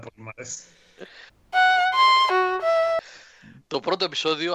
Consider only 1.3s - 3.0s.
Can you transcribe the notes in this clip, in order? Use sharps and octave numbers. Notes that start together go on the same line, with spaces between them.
F#5
C6
F#4
E5